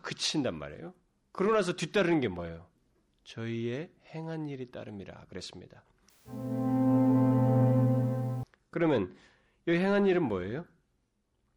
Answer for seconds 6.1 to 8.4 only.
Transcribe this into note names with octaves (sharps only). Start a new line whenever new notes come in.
B2 A3 C4